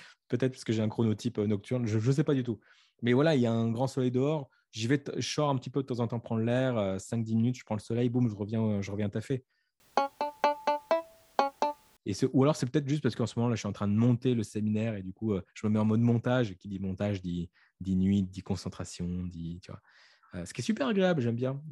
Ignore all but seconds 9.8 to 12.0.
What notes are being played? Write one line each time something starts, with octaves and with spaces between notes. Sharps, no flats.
C#4
D4
D4
D4
E4
C#4
D4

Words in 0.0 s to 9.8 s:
Peut-être parce que j'ai un chronotype euh, nocturne, je ne sais pas du tout. Mais voilà, il y a un grand soleil dehors. J'y vais, je sors un petit peu de temps en temps prendre l'air, 5-10 euh, minutes, je prends le soleil, boum, je reviens, je reviens taffer